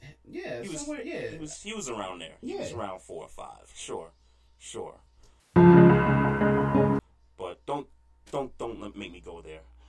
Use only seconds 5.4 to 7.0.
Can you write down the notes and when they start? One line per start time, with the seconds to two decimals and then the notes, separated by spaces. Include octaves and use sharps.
5.56 C#2 F3
5.73 C#3 G#3
5.89 C#2
6.07 C#3 G#3
6.24 C#2
6.41 C#3 G#3
6.57 C#2
6.74 C#3 G#3 C#4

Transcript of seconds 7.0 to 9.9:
but don't don't don't make me go there.